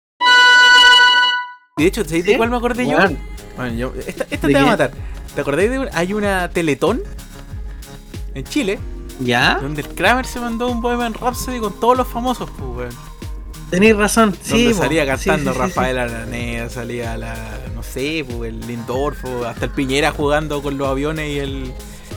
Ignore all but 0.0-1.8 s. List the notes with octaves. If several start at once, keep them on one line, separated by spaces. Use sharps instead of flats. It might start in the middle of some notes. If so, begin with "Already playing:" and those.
B5 F#6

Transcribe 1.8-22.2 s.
De hecho, ¿sabéis ¿Sí? de cuál me acordé yo? Bueno, yo. Esta, esta ¿De te va a matar. ¿Te acordás de hay una Teletón en Chile ¿Ya? donde el Kramer se mandó un Bohemian Rhapsody con todos los famosos, pues, weón. Tenéis razón. Sí, donde salía cantando sí, sí. Rafael Araneda, salía la, no sé, el Lindorfo, hasta el Piñera jugando con los aviones y el